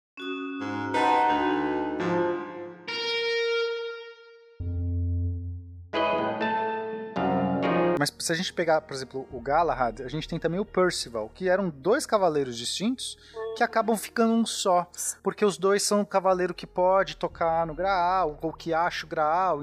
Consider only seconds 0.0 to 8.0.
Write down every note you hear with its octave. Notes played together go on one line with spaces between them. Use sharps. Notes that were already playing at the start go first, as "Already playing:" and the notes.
C#4 F#4 D#6
G#2
D#4 G4 B4 D#5 F#5 A5 C6
D2 D4 D#4 F#4
G#2 F3
A#4
F2
G#3 E4 G#4 B4 C#5 D#5
A2
A3 A5
C2 F#2 F5
F3 D#4 F4 G#4 A#4 C#5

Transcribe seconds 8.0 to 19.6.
mas se a gente pegar, por exemplo, o Galahad, a gente tem também o Percival, que eram dois cavaleiros distintos que acabam ficando um só, porque os dois são o cavaleiro que pode tocar no Graal, ou que acha o Graal,